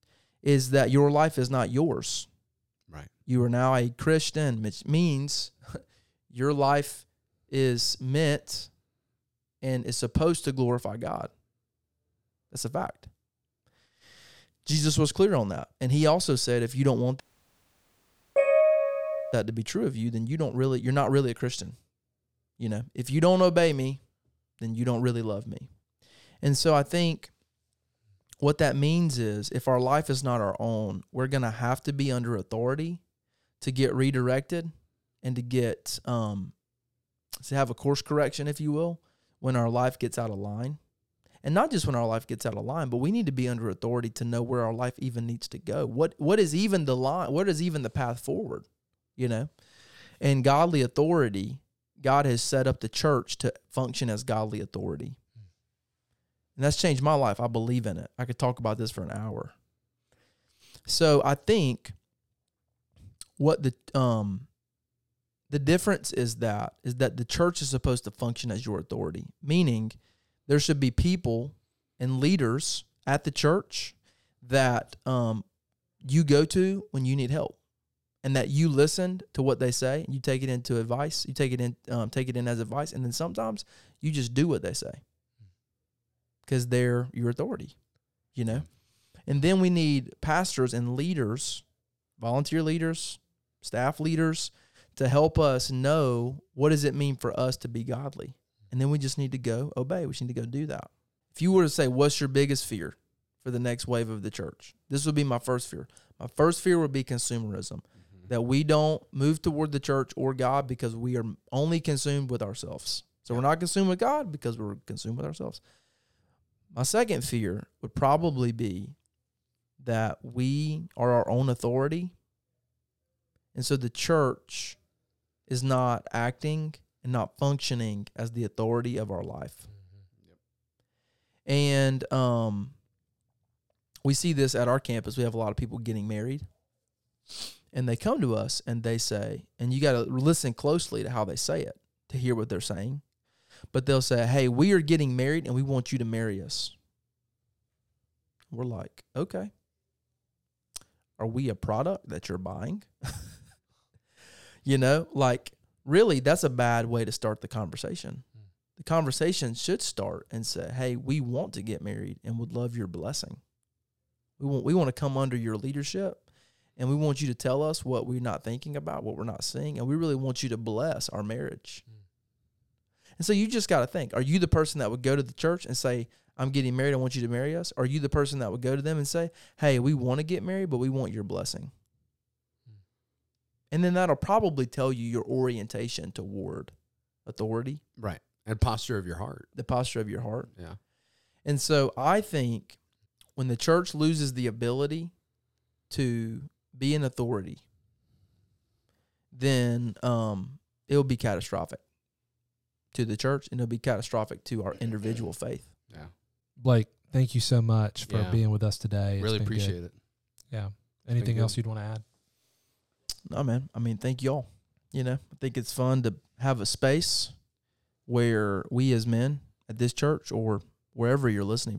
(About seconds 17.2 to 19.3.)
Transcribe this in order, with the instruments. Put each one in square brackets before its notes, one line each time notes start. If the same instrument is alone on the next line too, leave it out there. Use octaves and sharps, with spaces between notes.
[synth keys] C#5 D#5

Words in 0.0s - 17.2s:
is that your life is not yours. You are now a Christian, which means your life is meant and is supposed to glorify God. That's a fact. Jesus was clear on that. And he also said if you don't want